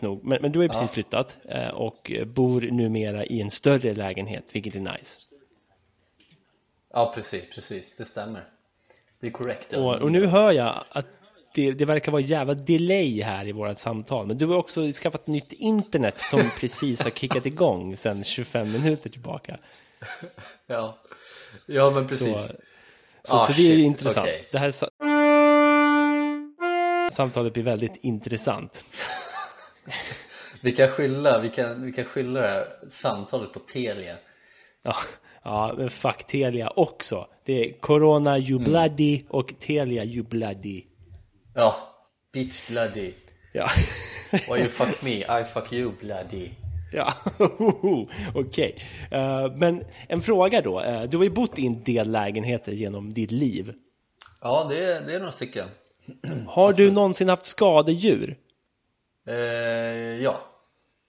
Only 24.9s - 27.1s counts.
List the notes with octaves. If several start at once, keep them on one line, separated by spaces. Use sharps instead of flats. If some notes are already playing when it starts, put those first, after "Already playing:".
D4
F4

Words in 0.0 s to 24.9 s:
nog. Men, men du har ju precis flyttat eh, och bor numera i en större lägenhet, vilket är nice. Ja precis, precis, det stämmer Det är korrekt ja. Och, och nu hör jag att det, det verkar vara jävla delay här i våra samtal. Men du har också skaffat nytt internet som precis har kickat igång sedan 25 minuter tillbaka. ja. ja men precis Så, så, Ah, så det är ju shit, intressant. okej. Det här sa-